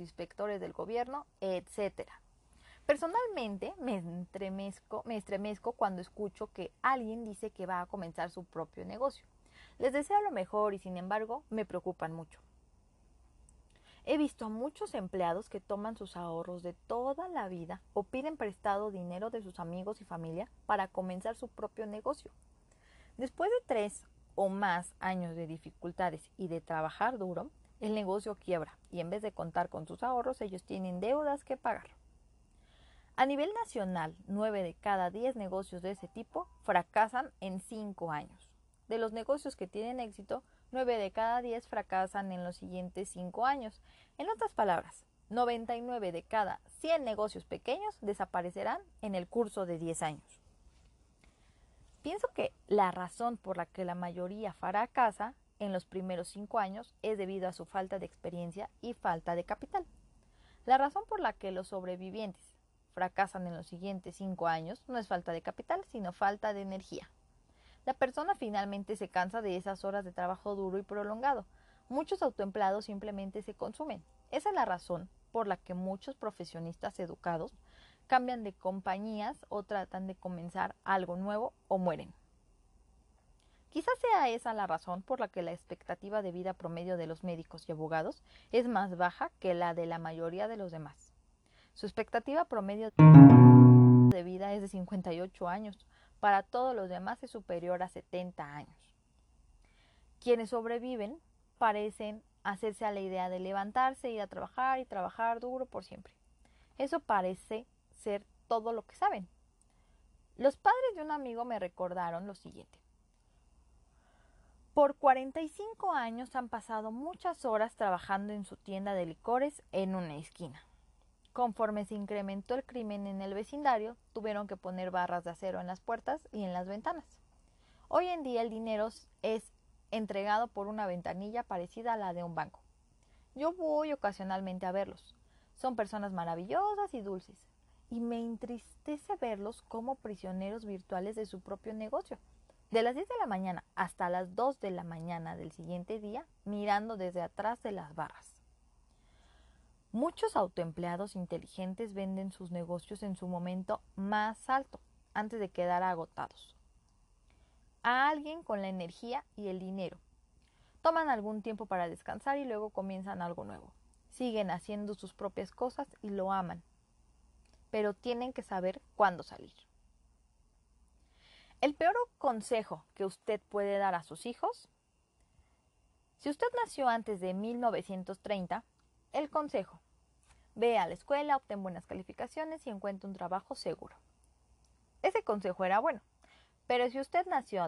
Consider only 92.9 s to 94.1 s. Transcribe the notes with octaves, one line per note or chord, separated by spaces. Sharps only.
D#3
C#3
B2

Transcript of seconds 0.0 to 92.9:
inspectores del gobierno, etc. Personalmente me estremezco, me estremezco cuando escucho que alguien dice que va a comenzar su propio negocio. Les deseo lo mejor y sin embargo me preocupan mucho. He visto a muchos empleados que toman sus ahorros de toda la vida o piden prestado dinero de sus amigos y familia para comenzar su propio negocio. Después de tres o más años de dificultades y de trabajar duro, el negocio quiebra y en vez de contar con sus ahorros ellos tienen deudas que pagar. A nivel nacional, nueve de cada diez negocios de ese tipo fracasan en cinco años. De los negocios que tienen éxito, 9 de cada 10 fracasan en los siguientes 5 años. En otras palabras, 99 de cada 100 negocios pequeños desaparecerán en el curso de 10 años. Pienso que la razón por la que la mayoría fracasa en los primeros 5 años es debido a su falta de experiencia y falta de capital. La razón por la que los sobrevivientes fracasan en los siguientes 5 años no es falta de capital, sino falta de energía. La persona finalmente se cansa de esas horas de trabajo duro y prolongado. Muchos autoempleados simplemente se consumen. Esa es la razón por la que muchos profesionistas educados cambian de compañías o tratan de comenzar algo nuevo o mueren. Quizás sea esa la razón por la que la expectativa de vida promedio de los médicos y abogados es más baja que la de la mayoría de los demás. Su expectativa promedio